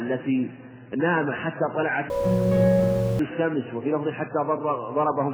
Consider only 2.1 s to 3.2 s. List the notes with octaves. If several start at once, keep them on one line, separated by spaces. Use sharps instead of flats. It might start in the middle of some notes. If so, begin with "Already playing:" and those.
Already playing: B4 C#5
A#2 F#3
A#2 G#3 C#5
A#2 F#3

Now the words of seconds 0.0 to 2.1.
التي نام حتى طلعت